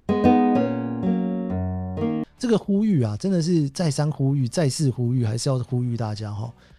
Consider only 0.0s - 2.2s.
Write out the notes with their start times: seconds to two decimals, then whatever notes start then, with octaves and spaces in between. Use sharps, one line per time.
0.09 G#3 B3
0.24 B3 D#4
0.55 A#2 C#4
1.03 F#3 A#3
1.50 F#2
1.97 D#3 A#3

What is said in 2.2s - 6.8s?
这个呼吁啊，真的是再三呼吁、再次呼吁，还是要呼吁大家哈。